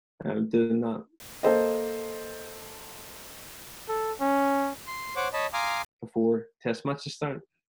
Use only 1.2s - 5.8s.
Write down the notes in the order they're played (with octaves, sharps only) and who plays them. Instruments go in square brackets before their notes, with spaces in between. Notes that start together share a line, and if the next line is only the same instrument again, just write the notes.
[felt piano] A#3 A4 C5 D#5
[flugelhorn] A4
C#4
[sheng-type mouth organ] C6
C5 C#5 F#5 D6
C#5 D#5 A5 B5
F5 G#5 A#5 C6 D6 D#6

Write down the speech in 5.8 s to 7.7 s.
before test matches start.